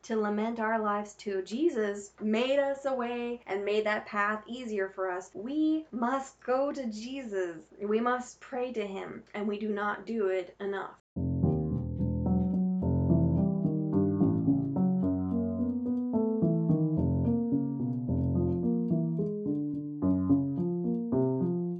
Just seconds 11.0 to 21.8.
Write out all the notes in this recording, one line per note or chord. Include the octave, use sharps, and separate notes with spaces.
F1
D#2
E1
E1
F#3
F#3
F1
E3
G3
D#3
G2
A1
C#3
F#3
F#2
A#3
B3
B3
A3
E3
D#3
F1
A#3
C#3
B2
F1
F3
A#3
E3
G#3
D3
D3
F#2
C#3
F3
A#3
C3
F3